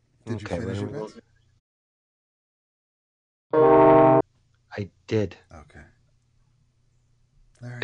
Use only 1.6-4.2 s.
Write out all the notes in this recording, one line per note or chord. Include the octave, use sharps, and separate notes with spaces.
C3 D#3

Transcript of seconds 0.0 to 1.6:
Did you finish it, well,